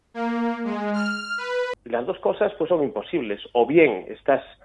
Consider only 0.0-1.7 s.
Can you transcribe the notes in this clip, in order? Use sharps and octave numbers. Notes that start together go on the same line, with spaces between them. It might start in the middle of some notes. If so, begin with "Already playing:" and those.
A#3
G#3
F6
B4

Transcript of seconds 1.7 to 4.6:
Y las dos cosas pues son imposibles. O bien estás